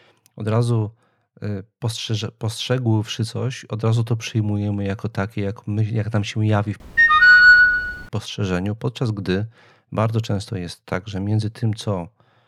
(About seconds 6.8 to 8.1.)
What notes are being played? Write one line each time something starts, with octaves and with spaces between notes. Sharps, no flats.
A#6
D#6
F#6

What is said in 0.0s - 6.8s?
Od razu y, postrzegłszy coś, od razu to przyjmujemy jako takie, jak, my, jak nam się jawi w